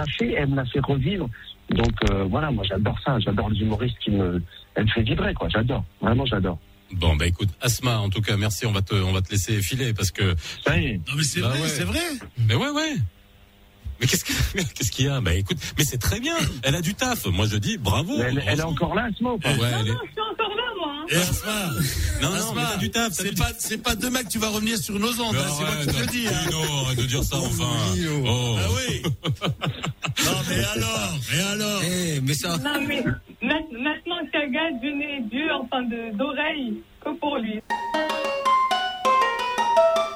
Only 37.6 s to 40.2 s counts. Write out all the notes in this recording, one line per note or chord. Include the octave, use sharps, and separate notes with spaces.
A#5
D#4
C#5
C#5
C6
F#5
C5
A#4
B4
A#5
E5
D6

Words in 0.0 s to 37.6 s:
fait, elle me l'a fait revivre. Donc voilà, moi j'adore ça, j'adore les humoristes qui me, elle me fait vibrer, quoi, j'adore, vraiment j'adore. Bon bah écoute, Asma, en tout cas, merci. On va te, on va te laisser filer parce que. Ça y est. Non mais c'est Bah vrai, ouais. c'est vrai. Mais ouais, ouais. Mais qu'est-ce que- qu'est-ce qu'il y a? Bah écoute, mais c'est très bien. Elle a du taf. Moi je dis bravo. Mais elle, elle est encore là, Asma, ou pas? Ouais, elle est- Je suis encore là, moi. hein. Et Asma, Non, non, Asma, mais t'as du taf. c'est pas, c'est pas demain que tu vas revenir sur nos ondes, hein, c'est moi qui te le dis. hein. Dino, arrête de dire ça enfin. Oh. Ah oui. non mais alors, mais alors. Eh, mais ça. Non, mais ma- maintenant qu'Agathe, je n'ai Dieu enfin de- d'oreille que pour lui.